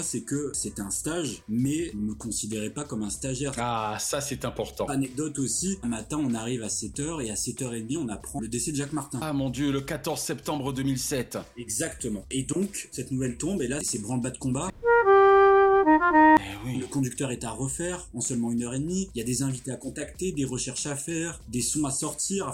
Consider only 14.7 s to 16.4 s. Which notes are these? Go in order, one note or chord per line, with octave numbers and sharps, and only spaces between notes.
A#4
G4
D#4
F4
D#4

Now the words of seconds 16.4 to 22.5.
Eh oui. Le conducteur est à refaire en seulement une heure et demie. Il y a des invités à contacter, des recherches à faire, des sons à sortir